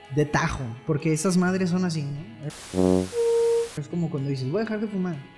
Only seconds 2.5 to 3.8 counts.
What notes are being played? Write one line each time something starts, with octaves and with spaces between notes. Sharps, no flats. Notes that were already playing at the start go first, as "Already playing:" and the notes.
F#2
A#4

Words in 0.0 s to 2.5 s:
De tajo. Porque esas madres son así, ¿no?